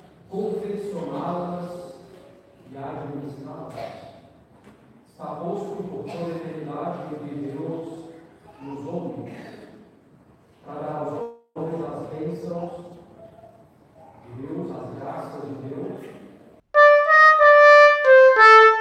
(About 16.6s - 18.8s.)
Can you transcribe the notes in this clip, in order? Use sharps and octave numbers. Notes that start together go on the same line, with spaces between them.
D5
D#5
D5
C5
A4